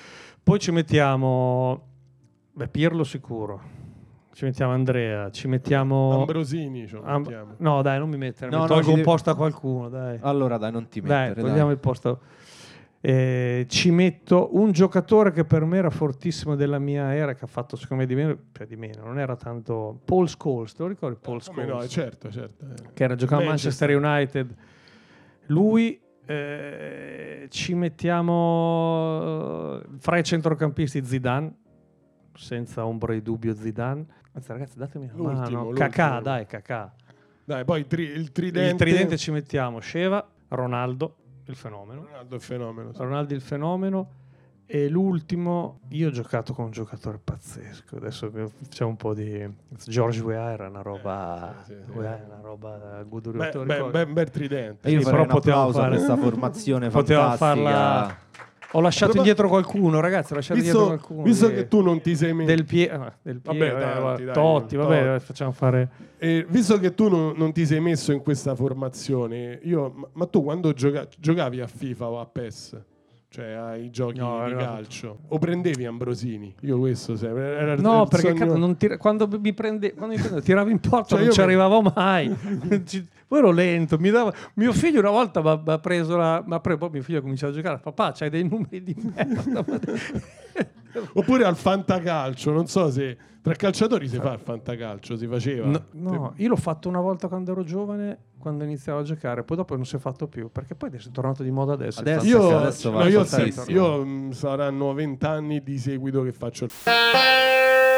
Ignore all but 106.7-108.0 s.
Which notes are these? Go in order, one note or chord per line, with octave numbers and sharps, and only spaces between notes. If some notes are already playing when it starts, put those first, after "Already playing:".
A#3
C4